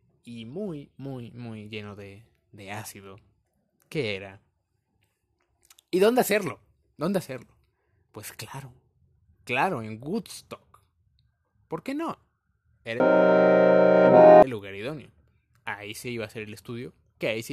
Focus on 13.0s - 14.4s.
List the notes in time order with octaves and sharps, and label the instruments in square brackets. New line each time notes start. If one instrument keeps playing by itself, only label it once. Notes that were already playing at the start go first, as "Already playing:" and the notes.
Already playing: [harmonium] C3 F#3 C4 D#4 A#4
C3 F3 G#3 D#4 F#4